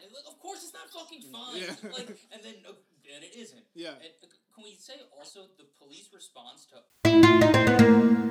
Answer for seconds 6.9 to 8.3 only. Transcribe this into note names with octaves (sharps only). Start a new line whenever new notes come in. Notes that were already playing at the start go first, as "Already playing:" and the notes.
E4
F4
D#4
C4
B3
A#3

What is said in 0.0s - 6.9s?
And, like, of course it's not fucking fine. Yeah. Like and then uh, and it isn't. Yeah. And uh, can we say also the police response to